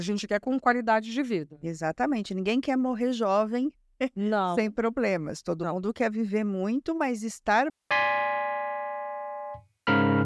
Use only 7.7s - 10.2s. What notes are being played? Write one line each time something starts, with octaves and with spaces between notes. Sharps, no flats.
D5 G#5 C6 B6
G#2 C#3 A#4 B5 F6